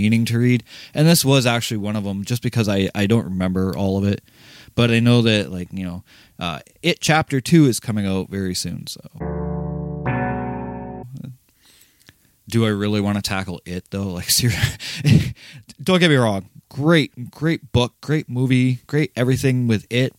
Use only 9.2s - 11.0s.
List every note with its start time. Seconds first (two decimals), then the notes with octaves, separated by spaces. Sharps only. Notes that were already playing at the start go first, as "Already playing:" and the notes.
Already playing: D2 D3 F3
10.06 C#2 B2 F#3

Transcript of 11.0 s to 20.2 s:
uh, do I really want to tackle it, though? Like, seriously, don't get me wrong. Great, great book, great movie, great everything with it.